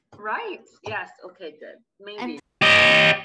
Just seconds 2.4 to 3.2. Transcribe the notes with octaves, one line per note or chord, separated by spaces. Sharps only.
G4 D#5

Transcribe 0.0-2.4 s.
Right. Yes. Okay, good. Maybe and